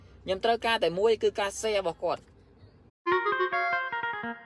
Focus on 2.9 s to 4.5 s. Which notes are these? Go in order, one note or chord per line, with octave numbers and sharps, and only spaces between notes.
F4
F#4 A#4
G#4
C5
F#4
C#5 F5
C5
A#4
A#4
G#4
A#3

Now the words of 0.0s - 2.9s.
ខ្ញុំត្រូវការតែមួយគឺការ share របស់គាត់